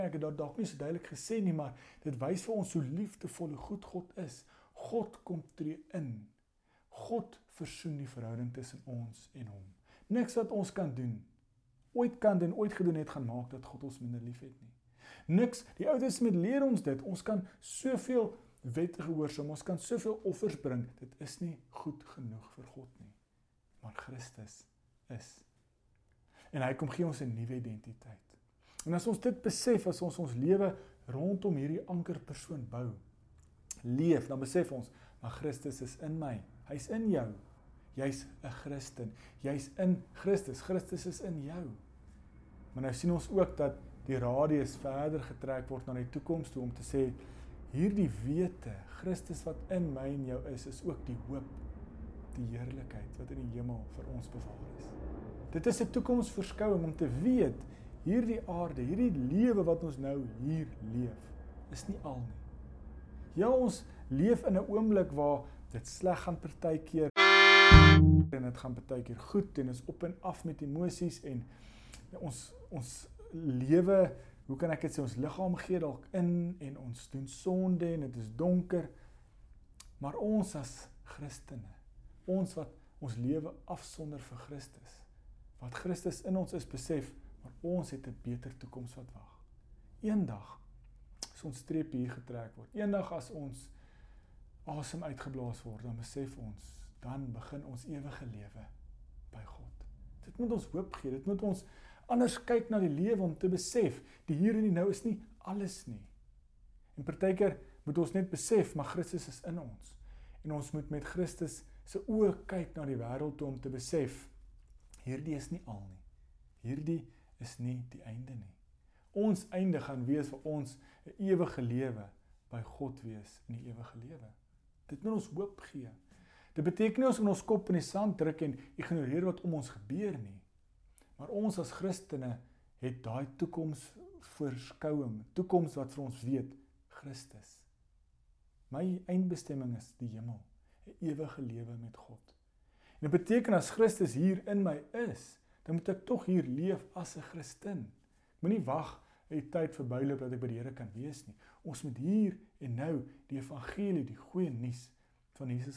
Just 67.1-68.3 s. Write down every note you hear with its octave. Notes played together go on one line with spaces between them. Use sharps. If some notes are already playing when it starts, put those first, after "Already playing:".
G3 F4
F2 D#3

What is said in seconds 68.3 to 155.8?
en dit gaan partykeer goed en is op en af met emosies en ons ons lewe, hoe kan ek dit sê, ons liggaam gee dalk in en ons doen sonde en dit is donker. Maar ons as Christene, Ons wat ons lewe afsonder vir Christus. Wat Christus in ons is, besef, maar ons het 'n beter toekoms wat wag. Eendag as ons streep hier getrek word, eendag as ons asem uitgeblaas word, dan besef ons, dan begin ons ewige lewe by God. Dit moet ons hoop gee. Dit moet ons anders kyk na die lewe om te besef, die hier en die nou is nie alles nie. En partykeer moet ons net besef maar Christus is in ons. En ons moet met Christus se oë kyk na die wêreld toe om te besef hierdie is nie al nie. Hierdie is nie die einde nie. Ons einde gaan wees vir ons 'n ewige lewe by God wees in die ewige lewe. Dit moet ons hoop gee. Dit beteken nie ons moet ons kop in die sand druk en ignoreer wat om ons gebeur nie. Maar ons as Christene het daai toekoms voorskouing, toekoms wat vir ons weet Christus. My eindbestemming is die hemel, 'n ewige lewe met God. En dit beteken as Christus hier in my is, dan moet ek tog hier leef as 'n Christen. Moenie wag die tyd verbyloop dat ek by die Here kan wees nie. Ons moet hier en nou die evangelie, die goeie nuus van Jesus